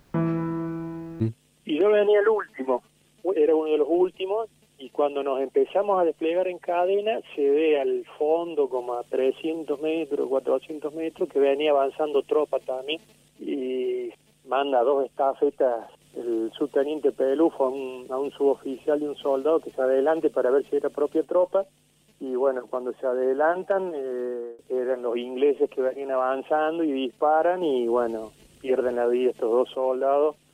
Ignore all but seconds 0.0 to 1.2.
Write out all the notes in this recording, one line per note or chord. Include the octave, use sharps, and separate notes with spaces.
E3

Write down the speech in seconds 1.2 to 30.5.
Y yo venía el último, era uno de los últimos, y cuando nos empezamos a desplegar en cadena se ve al fondo como a 300 metros, 400 metros que venía avanzando tropa también. Y manda dos estafetas el subteniente Pelufo a un, a un suboficial y un soldado que se adelante para ver si era propia tropa. Y bueno, cuando se adelantan eh, eran los ingleses que venían avanzando y disparan y bueno, pierden la vida estos dos soldados.